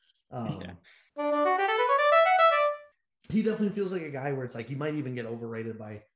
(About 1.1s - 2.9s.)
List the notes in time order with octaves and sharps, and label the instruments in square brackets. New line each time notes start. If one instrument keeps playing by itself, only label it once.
[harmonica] D4
D4
F#4
G4
A4
B4
C#5
D5
E5
F#5
E5
D5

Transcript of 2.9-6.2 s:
he definitely feels like a guy where it's like he might even get overrated by